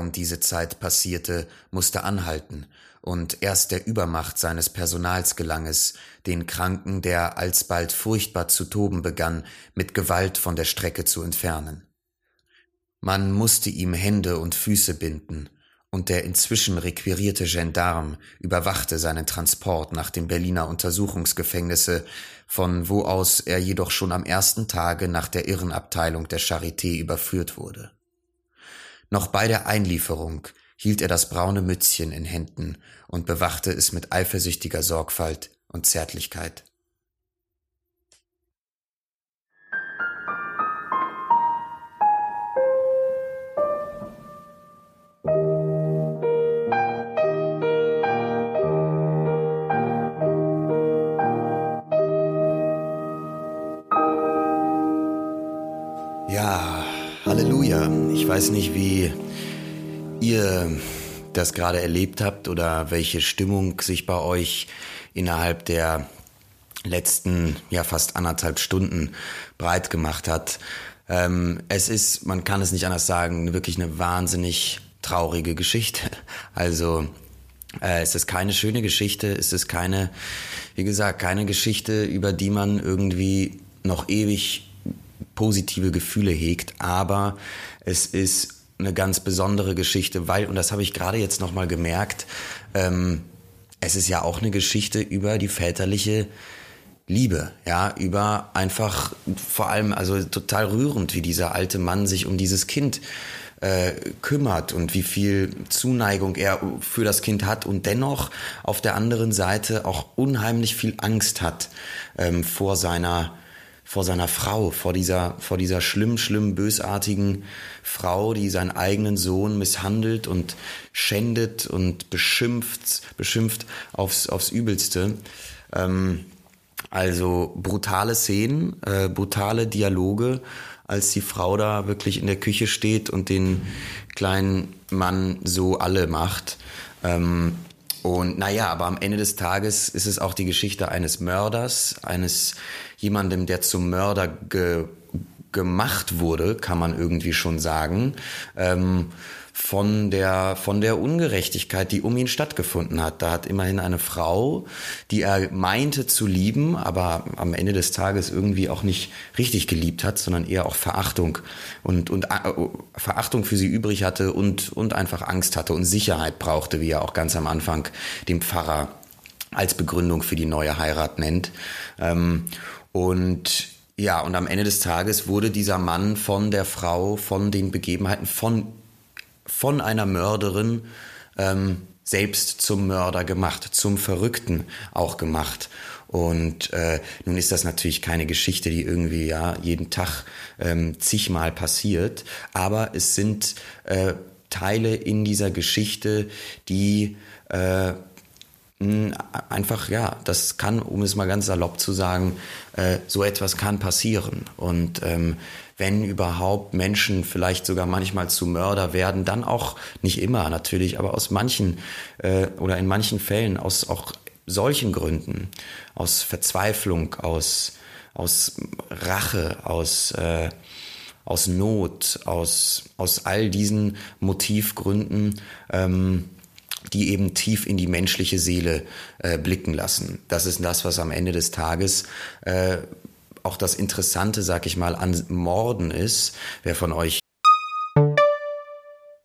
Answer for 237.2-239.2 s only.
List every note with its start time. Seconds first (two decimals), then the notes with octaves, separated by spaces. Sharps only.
237.45 D#6
237.96 D3
238.17 D5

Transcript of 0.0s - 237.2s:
um diese Zeit passierte, musste anhalten, und erst der Übermacht seines Personals gelang es, den Kranken, der alsbald furchtbar zu toben begann, mit Gewalt von der Strecke zu entfernen. Man musste ihm Hände und Füße binden, und der inzwischen requirierte Gendarm überwachte seinen Transport nach dem Berliner Untersuchungsgefängnisse, von wo aus er jedoch schon am ersten Tage nach der Irrenabteilung der Charité überführt wurde. Noch bei der Einlieferung hielt er das braune Mützchen in Händen und bewachte es mit eifersüchtiger Sorgfalt und Zärtlichkeit. Ja, Halleluja. Ich weiß nicht, wie ihr das gerade erlebt habt oder welche Stimmung sich bei euch innerhalb der letzten, ja fast anderthalb Stunden breit gemacht hat. Ähm, es ist, man kann es nicht anders sagen, wirklich eine wahnsinnig traurige Geschichte. Also äh, es ist keine schöne Geschichte, es ist keine, wie gesagt, keine Geschichte, über die man irgendwie noch ewig positive Gefühle hegt, aber es ist eine ganz besondere Geschichte, weil, und das habe ich gerade jetzt nochmal gemerkt, ähm, es ist ja auch eine Geschichte über die väterliche Liebe, ja, über einfach vor allem, also total rührend, wie dieser alte Mann sich um dieses Kind äh, kümmert und wie viel Zuneigung er für das Kind hat und dennoch auf der anderen Seite auch unheimlich viel Angst hat ähm, vor seiner vor seiner Frau, vor dieser, vor dieser schlimm, schlimm, bösartigen Frau, die seinen eigenen Sohn misshandelt und schändet und beschimpft, beschimpft aufs, aufs Übelste. Ähm, also brutale Szenen, äh, brutale Dialoge, als die Frau da wirklich in der Küche steht und den kleinen Mann so alle macht. Ähm, und naja, aber am Ende des Tages ist es auch die Geschichte eines Mörders, eines jemandem, der zum Mörder ge gemacht wurde, kann man irgendwie schon sagen. Ähm, von der, von der Ungerechtigkeit, die um ihn stattgefunden hat. Da hat immerhin eine Frau, die er meinte zu lieben, aber am Ende des Tages irgendwie auch nicht richtig geliebt hat, sondern eher auch Verachtung und, und äh, Verachtung für sie übrig hatte und, und einfach Angst hatte und Sicherheit brauchte, wie er auch ganz am Anfang dem Pfarrer als Begründung für die neue Heirat nennt. Ähm, und ja, und am Ende des Tages wurde dieser Mann von der Frau, von den Begebenheiten, von, von einer Mörderin ähm, selbst zum Mörder gemacht, zum Verrückten auch gemacht. Und äh, nun ist das natürlich keine Geschichte, die irgendwie ja jeden Tag ähm, zigmal passiert, aber es sind äh, Teile in dieser Geschichte, die äh, einfach, ja, das kann, um es mal ganz salopp zu sagen, äh, so etwas kann passieren. Und ähm, wenn überhaupt Menschen vielleicht sogar manchmal zu Mörder werden, dann auch nicht immer natürlich, aber aus manchen äh, oder in manchen Fällen aus auch solchen Gründen, aus Verzweiflung, aus, aus Rache, aus, äh, aus Not, aus, aus all diesen Motivgründen, ähm, die eben tief in die menschliche Seele äh, blicken lassen. Das ist das, was am Ende des Tages äh, auch das Interessante, sag ich mal, an Morden ist. Wer von euch